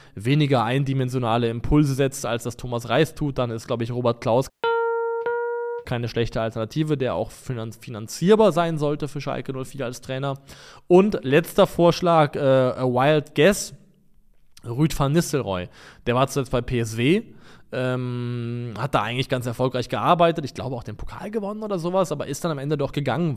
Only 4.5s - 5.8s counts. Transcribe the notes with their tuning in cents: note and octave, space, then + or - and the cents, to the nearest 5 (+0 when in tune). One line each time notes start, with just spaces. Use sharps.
A#4 -15
A#4 +30